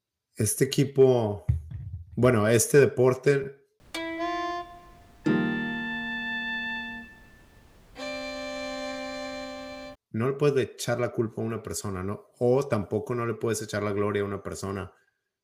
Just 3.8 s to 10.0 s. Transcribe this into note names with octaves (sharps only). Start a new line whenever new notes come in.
E4
F4
D#3 F3 G3 A#3 A5
C4 D5